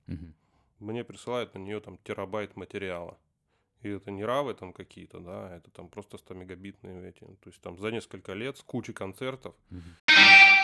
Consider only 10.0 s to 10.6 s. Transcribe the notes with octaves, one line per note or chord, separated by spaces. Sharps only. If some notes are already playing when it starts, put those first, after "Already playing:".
D#4
G3
G4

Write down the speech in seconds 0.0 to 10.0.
Угу. Мне присылают на нее там терабайт материала. И это не равы там какие-то, да, это там просто 100 мегабитные эти. То есть там за несколько лет с кучей концертов угу.